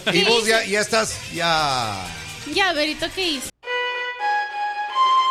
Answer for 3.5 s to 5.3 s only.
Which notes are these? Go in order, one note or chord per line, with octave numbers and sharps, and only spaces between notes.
B4
G#5
G#5
C6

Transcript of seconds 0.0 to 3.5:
¿Qué y vos ya, ya estás, ya. Ya, Berito, ¿qué?